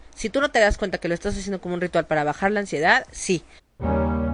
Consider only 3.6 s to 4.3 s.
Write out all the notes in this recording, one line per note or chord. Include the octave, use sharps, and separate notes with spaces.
D#2 C#3 G3 C#4